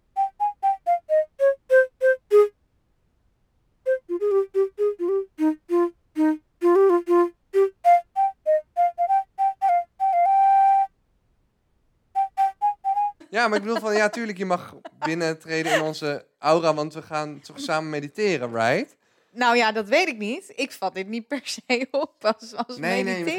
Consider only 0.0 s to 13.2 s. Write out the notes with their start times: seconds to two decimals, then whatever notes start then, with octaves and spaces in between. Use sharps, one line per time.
0.17 G5
0.40 G#5
0.63 G5
0.87 F5
1.10 D#5
1.40 C#5
1.70 C5
2.02 C5
2.32 G#4
3.86 C5
4.09 F4
4.20 G#4
4.31 G4
4.55 G4
4.79 G#4
4.99 F4
5.09 G4
5.39 D#4
5.70 F4
6.17 D#4
6.62 F4
6.76 G4
6.90 F4
7.08 F4
7.54 G4
7.85 F5
8.16 G5
8.46 D#5
8.77 F5
8.98 F5
9.08 G5
9.39 G5
9.62 G5
9.69 F5
10.00 G5
10.13 F5
10.26 G5
12.16 G5
12.38 G5
12.62 G#5
12.85 G5
12.95 G#5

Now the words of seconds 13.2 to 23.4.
Ja, maar ik bedoel van, ja, tuurlijk, je mag binnentreden in onze aura, want we gaan toch samen mediteren, right? Nou ja, dat weet ik niet. Ik vat dit niet per se op als, als Nee, mediteren.